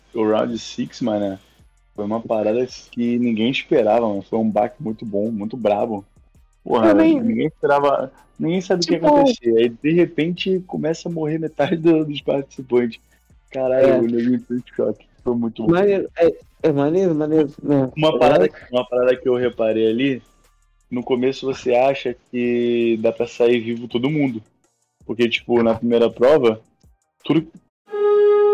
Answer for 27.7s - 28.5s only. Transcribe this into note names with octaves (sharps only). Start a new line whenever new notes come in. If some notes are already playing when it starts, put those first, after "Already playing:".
G#4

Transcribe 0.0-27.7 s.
O Round 6, mano, Foi uma parada que ninguém esperava, mano. Foi um baque muito bom, muito brabo. Porra, Também- ninguém esperava. Ninguém sabia o que ia Tipo- acontecer. Aí de repente começa a morrer metade do- dos participantes. Caralho, É. o nego entrou em choque. Foi muito bom. Maneiro, é, é maneiro, maneiro. Né? Uma parada, uma parada que eu reparei ali, no começo você acha que dá pra sair vivo todo mundo. Porque, tipo, na primeira prova, tudo,